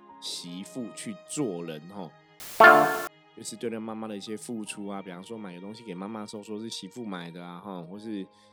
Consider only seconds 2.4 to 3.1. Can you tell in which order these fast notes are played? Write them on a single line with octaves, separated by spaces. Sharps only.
A3 F4 D3